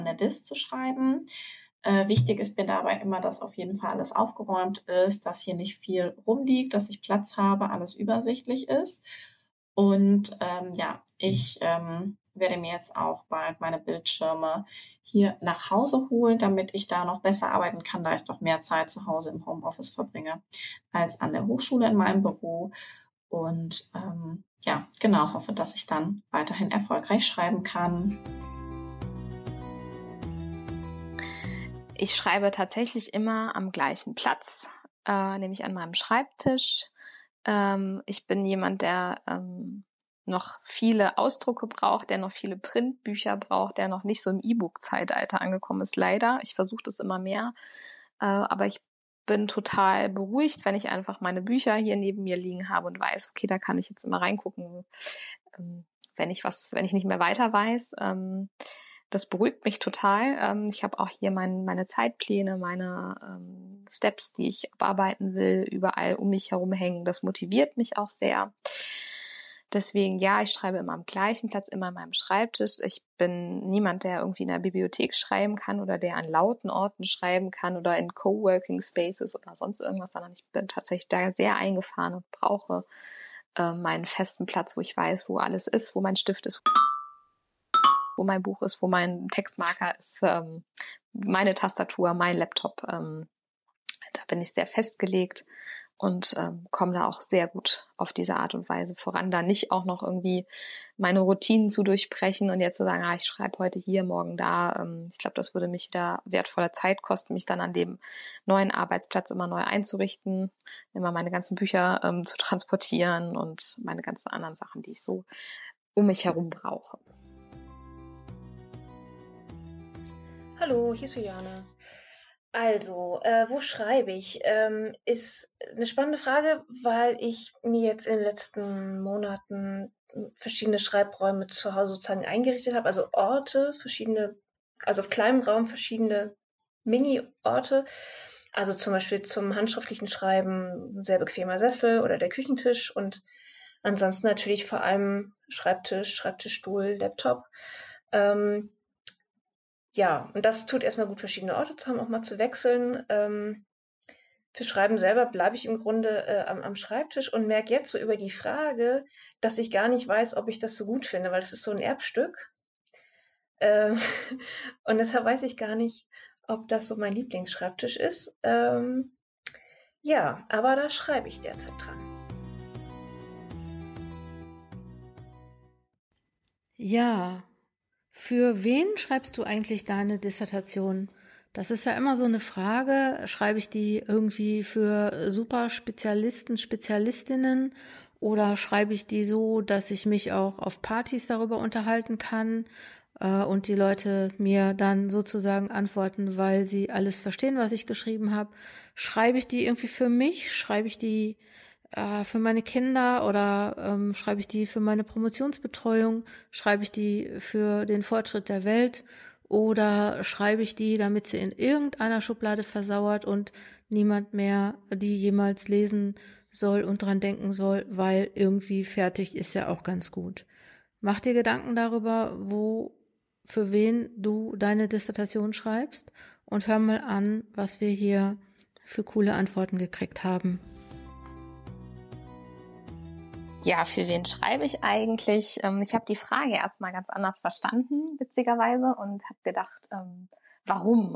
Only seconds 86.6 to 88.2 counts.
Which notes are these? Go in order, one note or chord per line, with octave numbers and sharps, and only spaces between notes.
D#6
D6 E6
E6
C#6 D#6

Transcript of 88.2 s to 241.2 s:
wo mein Buch ist, wo mein Textmarker ist, ähm, meine Tastatur, mein Laptop. Ähm, da bin ich sehr festgelegt und ähm, komme da auch sehr gut auf diese Art und Weise voran, da nicht auch noch irgendwie meine Routinen zu durchbrechen und jetzt zu sagen, ah, ich schreibe heute hier, morgen da. Ähm, ich glaube, das würde mich wieder wertvolle Zeit kosten, mich dann an dem neuen Arbeitsplatz immer neu einzurichten, immer meine ganzen Bücher ähm, zu transportieren und meine ganzen anderen Sachen, die ich so um mich herum brauche. Hallo, hier ist Juliane. Also, äh, wo schreibe ich? Ähm, ist eine spannende Frage, weil ich mir jetzt in den letzten Monaten verschiedene Schreibräume zu Hause sozusagen eingerichtet habe, also Orte, verschiedene, also auf kleinem Raum verschiedene Mini-Orte, also zum Beispiel zum handschriftlichen Schreiben ein sehr bequemer Sessel oder der Küchentisch und ansonsten natürlich vor allem Schreibtisch, Schreibtischstuhl, Laptop. Ähm, ja, und das tut erstmal gut, verschiedene Orte zu haben, auch mal zu wechseln. Ähm, für Schreiben selber bleibe ich im Grunde äh, am, am Schreibtisch und merke jetzt so über die Frage, dass ich gar nicht weiß, ob ich das so gut finde, weil das ist so ein Erbstück. Ähm, und deshalb weiß ich gar nicht, ob das so mein Lieblingsschreibtisch ist. Ähm, ja, aber da schreibe ich derzeit dran. Ja, für wen schreibst du eigentlich deine Dissertation? Das ist ja immer so eine Frage. Schreibe ich die irgendwie für super Spezialisten, Spezialistinnen oder schreibe ich die so, dass ich mich auch auf Partys darüber unterhalten kann äh, und die Leute mir dann sozusagen antworten, weil sie alles verstehen, was ich geschrieben habe? Schreibe ich die irgendwie für mich? Schreibe ich die äh, für meine Kinder oder ähm, schreibe ich die für meine Promotionsbetreuung? Schreibe ich die für den Fortschritt der Welt? Oder schreibe ich die, damit sie in irgendeiner Schublade versauert und niemand mehr die jemals lesen soll und dran denken soll, weil irgendwie fertig ist ja auch ganz gut. Mach dir Gedanken darüber, wo, für wen du deine Dissertation schreibst und hör mal an, was wir hier für coole Antworten gekriegt haben. Ja, für wen schreibe ich eigentlich? Ähm, ich habe die Frage erstmal ganz anders verstanden, witzigerweise, und habe gedacht, ähm, warum?